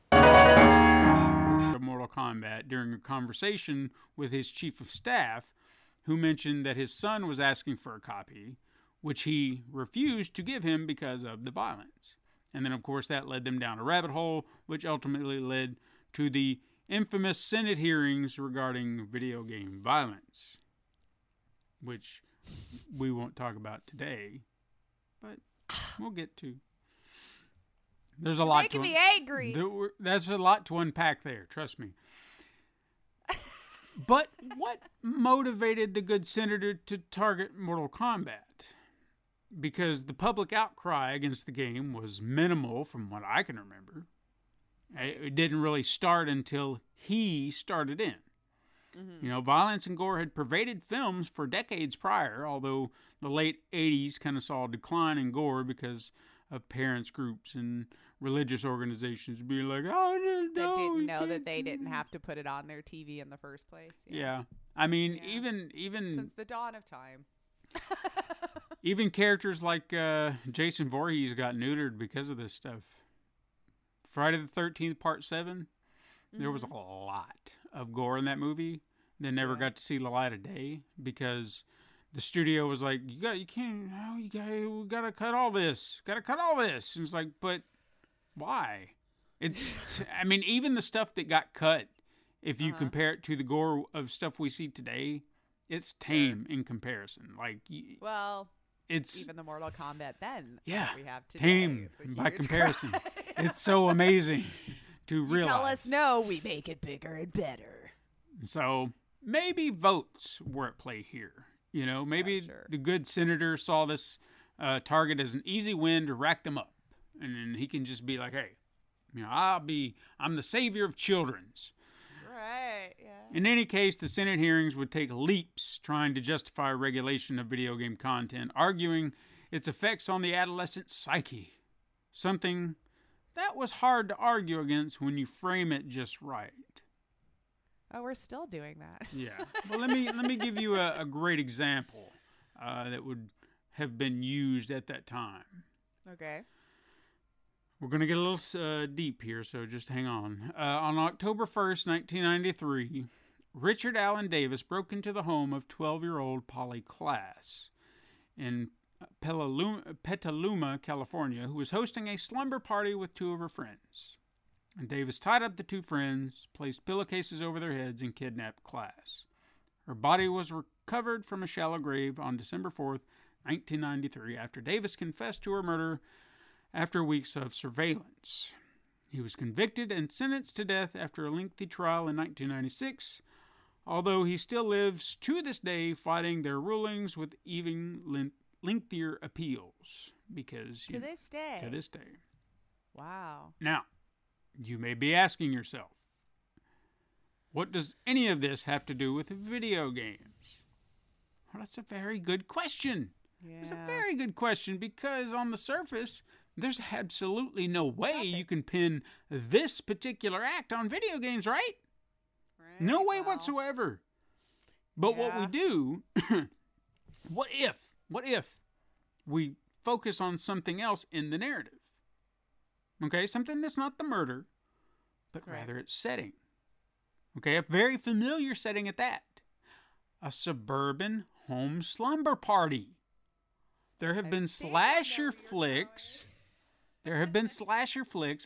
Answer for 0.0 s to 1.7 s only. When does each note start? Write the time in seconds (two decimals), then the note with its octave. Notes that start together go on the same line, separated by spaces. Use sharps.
0.12 D#2 C#3 C#5 F#5
0.23 B4 D#5
0.34 C#5 F#5
0.45 B4 D#5
0.56 D#2 D#3 G#4 C#5
1.02 F#2 D#3
1.47 D#3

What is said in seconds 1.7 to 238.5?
of Mortal Kombat during a conversation with his chief of staff, who mentioned that his son was asking for a copy, which he refused to give him because of the violence. And then, of course, that led them down a rabbit hole, which ultimately led to the infamous Senate hearings regarding video game violence, which we won't talk about today, but we'll get to. There's a lot Making to me angry. there That's a lot to unpack there, trust me. but what motivated the good senator to target Mortal Kombat? Because the public outcry against the game was minimal from what I can remember. It didn't really start until he started in. You know, violence and gore had pervaded films for decades prior, although the late 80s kind of saw a decline in gore because of parents groups and religious organizations being like, oh, no, that didn't know that they didn't have to put it on their TV in the first place. Yeah. I mean, Yeah. even even Since the dawn of time. even characters like uh, Jason Voorhees got neutered because of this stuff. Friday the Thirteenth Part 7 there was a lot of gore in that movie that never Yeah. got to see the light of day because the studio was like, "You got, you can't, no, you got, we got to cut all this, got to cut all this." And it's like, but why? It's, I mean, even the stuff that got cut, if you uh-huh. compare it to the gore of stuff we see today, it's tame in comparison. Like, Well, it's even the Mortal Kombat then yeah, we have today. tame by comparison. it's so amazing to realize. Tell us no, we make it bigger and better. So maybe votes were at play here. You know, maybe sure. the good senator saw this uh, target as an easy win to rack them up, and then he can just be like, "Hey, you know, I'll be, I'm the savior of children's." right. Yeah. In any case, the Senate hearings would take leaps trying to justify regulation of video game content, arguing its effects on the adolescent psyche. Something that was hard to argue against when you frame it just right. Oh, we're still doing that. Yeah. Well, let me let me give you a, a great example uh, that would have been used at that time. Okay. We're going to get a little uh, deep here, so just hang on. Uh, on October 1st, 1993, Richard Allen Davis broke into the home of 12 year old Polly Klaas in Petaluma, Petaluma, California, who was hosting a slumber party with two of her friends. And Davis tied up the two friends, placed pillowcases over their heads, and kidnapped Klaas. Her body was recovered from a shallow grave on December 4th, 1993, after Davis confessed to her murder after weeks of surveillance. He was convicted and sentenced to death after a lengthy trial in 1996, although he still lives to this day fighting their rulings with even len- lengthier appeals. Because To you- this day. to this day. Wow. Now, you may be asking yourself, what does any of this have to do with video games? Well, that's a very good question. Yeah. It's a very good question because on the surface, there's absolutely no way you can pin this particular act on video games, right? Right, No way well, whatsoever. But what we do, what if, what if we focus on something else in the narrative? Okay, something that's not the murder, but Right. rather its setting. Okay, a very familiar setting at that. A suburban home slumber party. There have been I know slasher flicks. There have been slasher flicks